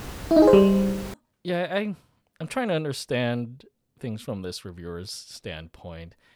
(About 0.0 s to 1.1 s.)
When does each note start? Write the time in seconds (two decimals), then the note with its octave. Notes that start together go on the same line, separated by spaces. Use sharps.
0.31 E4
0.36 D#4
0.42 G#4
0.48 C5
0.53 G3